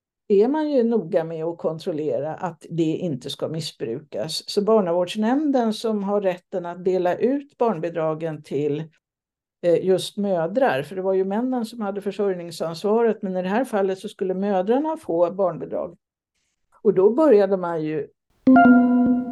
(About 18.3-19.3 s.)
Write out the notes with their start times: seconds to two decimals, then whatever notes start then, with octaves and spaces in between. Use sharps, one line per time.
18.47 C4
18.56 F5
18.65 B3